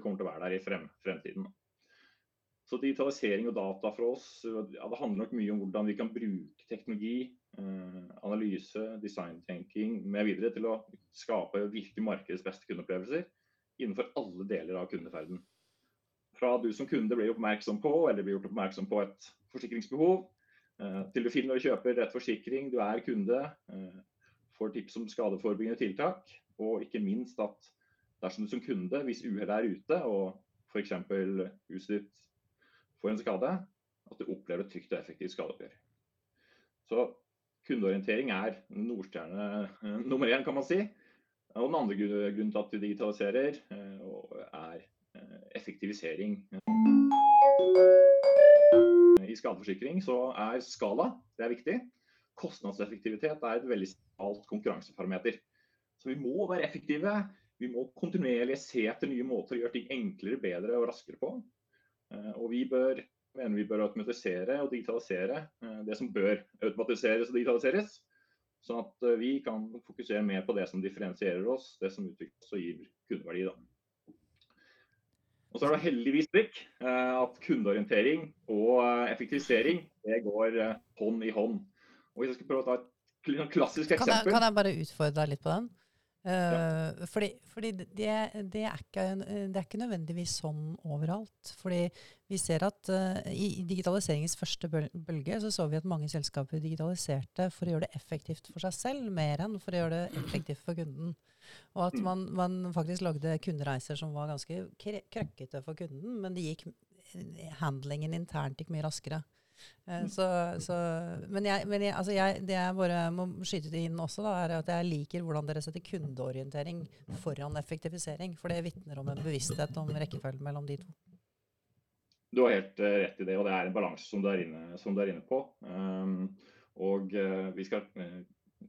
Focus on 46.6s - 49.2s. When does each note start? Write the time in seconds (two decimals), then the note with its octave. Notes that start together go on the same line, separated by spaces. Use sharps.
46.68 A3
46.86 C#4
47.11 G#5
47.42 C#5
47.59 F#4
47.75 C#5
48.24 C#5
48.36 D5
48.56 D5
48.72 F4